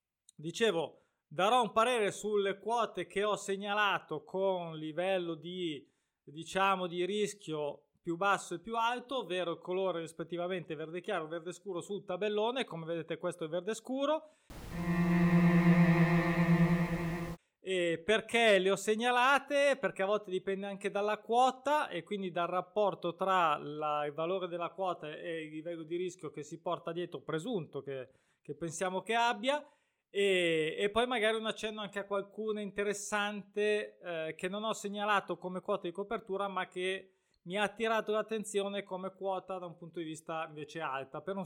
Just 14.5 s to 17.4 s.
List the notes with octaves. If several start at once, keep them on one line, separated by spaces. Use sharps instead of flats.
E3 F3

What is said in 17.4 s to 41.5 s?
e perché le ho segnalate? Perché a volte dipende anche dalla quota e quindi dal rapporto tra la, il valore della quota e il livello di rischio che si porta dietro, presunto che, che pensiamo che abbia. E, e, poi magari un accenno anche a qualcuna interessante eh, che non ho segnalato come quota di copertura, ma che mi ha attirato l'attenzione come quota da un punto di vista invece alta, per un